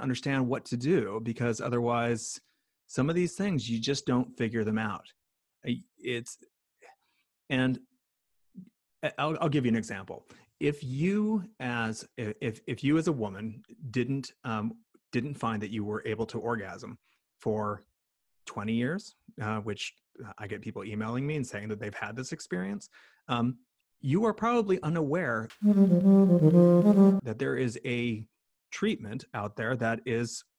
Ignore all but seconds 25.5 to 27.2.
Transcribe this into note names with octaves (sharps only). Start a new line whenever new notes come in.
G#3
G3
F3
G3
F3
D#3
F3
G#3
G3